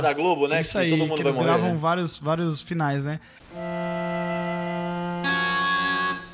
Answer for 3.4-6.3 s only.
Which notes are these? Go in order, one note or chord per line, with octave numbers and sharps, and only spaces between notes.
F3 E5
C#4 F#4 G#6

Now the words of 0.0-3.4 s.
novela da Globo, né, Isso que aí, todo mundo que eles morrer, gravam né? vários, vários finais, né?